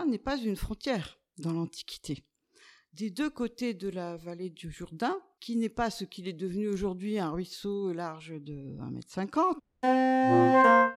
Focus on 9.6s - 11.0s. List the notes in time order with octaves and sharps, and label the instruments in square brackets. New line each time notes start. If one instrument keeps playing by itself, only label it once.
[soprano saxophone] C4
[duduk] A#2
C5
[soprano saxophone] A#3